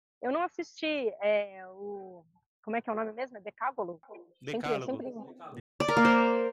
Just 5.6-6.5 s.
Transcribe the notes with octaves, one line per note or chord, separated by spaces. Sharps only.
D5
A#4
A#3
C5